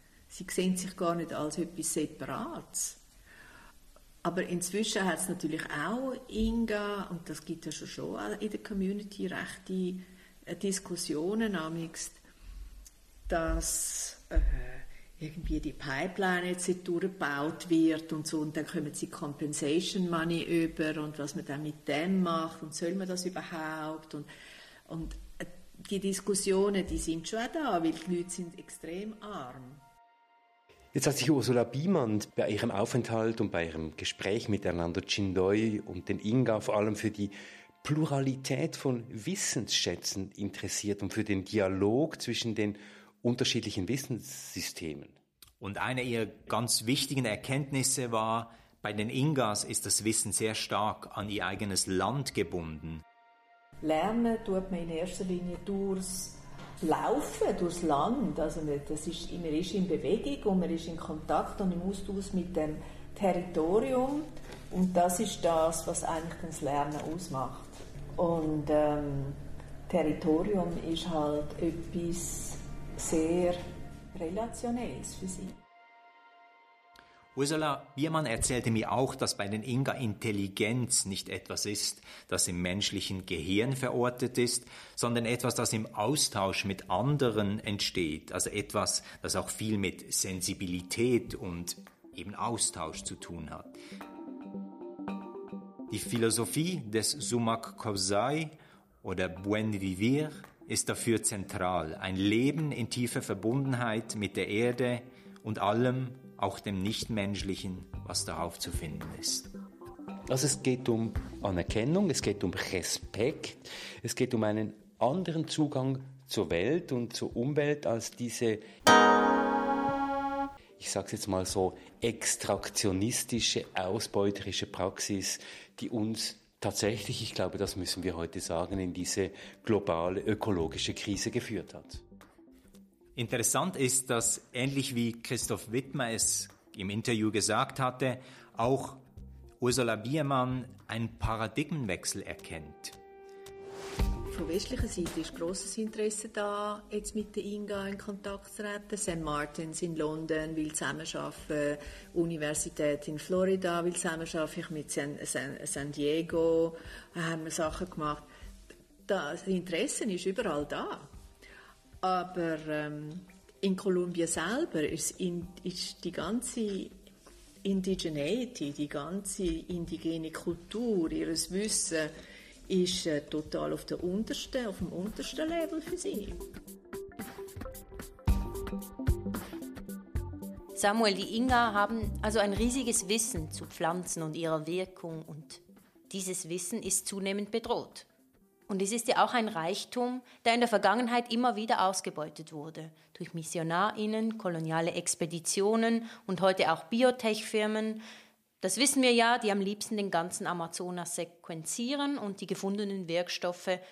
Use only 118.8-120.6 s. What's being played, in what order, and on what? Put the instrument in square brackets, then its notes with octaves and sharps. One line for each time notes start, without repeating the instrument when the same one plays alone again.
[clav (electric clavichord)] G#3 B3 A#4 [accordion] C#4 [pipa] D#4